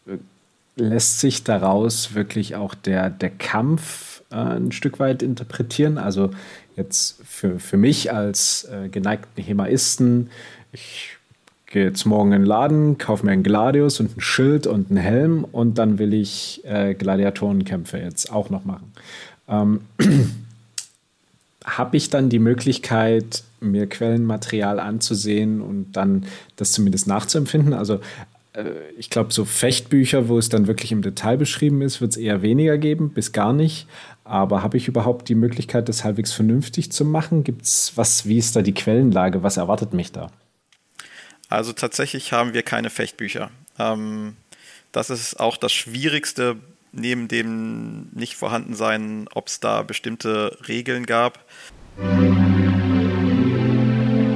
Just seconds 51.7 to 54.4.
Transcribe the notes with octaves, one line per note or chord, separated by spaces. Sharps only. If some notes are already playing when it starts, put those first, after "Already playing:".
G2 F#3 C4 B4 D5
F#4 A4
B2 A3 C4 G4 B4
E4 G4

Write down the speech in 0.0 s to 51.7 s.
lässt sich daraus wirklich auch der, der Kampf äh, ein Stück weit interpretieren? Also jetzt für, für mich als äh, geneigten Hemaisten, ich gehe jetzt morgen in den Laden, kaufe mir einen Gladius und ein Schild und einen Helm und dann will ich äh, Gladiatorenkämpfe jetzt auch noch machen. Ähm, Habe ich dann die Möglichkeit, mir Quellenmaterial anzusehen und dann das zumindest nachzuempfinden? Also äh, ich glaube, so Fechtbücher, wo es dann wirklich im Detail beschrieben ist, wird es eher weniger geben, bis gar nicht. Aber habe ich überhaupt die Möglichkeit, das halbwegs vernünftig zu machen? Gibt es was, wie ist da die Quellenlage? Was erwartet mich da? Also tatsächlich haben wir keine Fechtbücher. Ähm, das ist auch das Schwierigste neben dem nicht vorhandensein, ob es da bestimmte Regeln gab